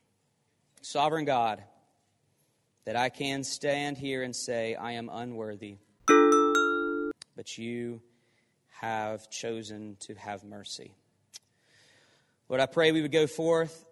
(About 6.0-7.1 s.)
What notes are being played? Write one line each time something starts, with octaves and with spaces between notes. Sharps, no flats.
D4 F4 A4 E6
E6
F6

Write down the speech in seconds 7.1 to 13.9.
but you have chosen to have mercy. Lord, I pray we would go forth.